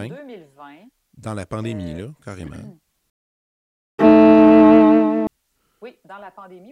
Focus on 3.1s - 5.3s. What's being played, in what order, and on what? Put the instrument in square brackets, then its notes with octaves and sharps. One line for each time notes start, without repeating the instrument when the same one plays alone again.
[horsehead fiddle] A3 D#4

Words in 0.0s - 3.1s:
En 2020. Dans la pandémie, là, carrément.